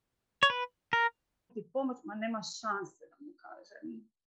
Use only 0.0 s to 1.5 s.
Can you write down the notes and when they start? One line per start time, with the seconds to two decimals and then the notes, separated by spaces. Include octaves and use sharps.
0.43 C#5
0.50 B4
0.93 A#4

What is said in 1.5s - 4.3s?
ti pomoć, ma nema šanse da mu kažem.